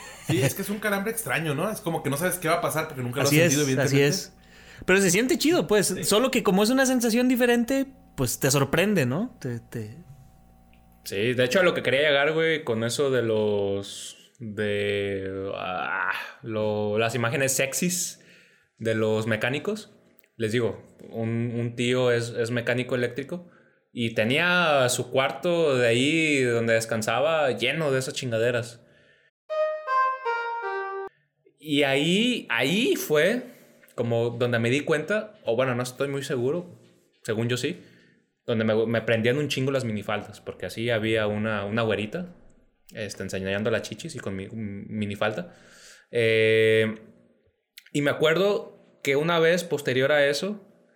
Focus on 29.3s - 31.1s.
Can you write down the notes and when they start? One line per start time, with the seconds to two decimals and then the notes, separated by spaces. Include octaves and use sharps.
29.50 D#5
29.87 C5
30.26 A#4
30.63 G4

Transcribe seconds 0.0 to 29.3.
Sí, es que es un calambre extraño, ¿no? Es como que no sabes qué va a pasar porque nunca lo así has sentido, es, evidentemente. Así es. Pero se siente chido, pues. Solo que como es una sensación diferente, pues te sorprende, ¿no? Te, te... Sí, de hecho a lo que quería llegar, güey, con eso de los... de... ah, lo- las imágenes sexys de los mecánicos. Les digo, un, un tío es, es mecánico eléctrico y tenía su cuarto de ahí donde descansaba lleno de esas chingaderas.